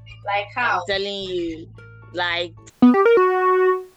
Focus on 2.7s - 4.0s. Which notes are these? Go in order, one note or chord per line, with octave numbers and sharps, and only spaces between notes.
B3
G4
A#4
F#4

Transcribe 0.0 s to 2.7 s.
Like how? I'm telling you, like